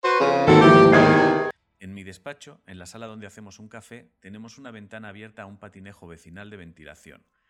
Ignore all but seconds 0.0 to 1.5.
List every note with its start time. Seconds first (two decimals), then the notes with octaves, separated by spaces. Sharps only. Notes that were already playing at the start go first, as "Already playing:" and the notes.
0.04 F#4 B4 C5
0.20 F2 C#3
0.47 G#1 D2 D#3 A#3 C4 F#4 A4
0.61 E3 F3 G4
0.92 E2 C3 D#3 D#6 G#6 C7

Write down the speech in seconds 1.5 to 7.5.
En mi despacho, en la sala donde hacemos un café, tenemos una ventana abierta a un patinejo vecinal de ventilación,